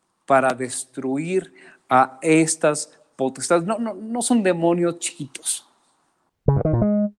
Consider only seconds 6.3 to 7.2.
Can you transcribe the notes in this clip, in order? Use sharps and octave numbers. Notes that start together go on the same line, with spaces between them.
C#3
G2
D#3
A#2
G#3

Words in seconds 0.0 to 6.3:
para destruir a estas potestades. No, no, no son demonios chiquitos,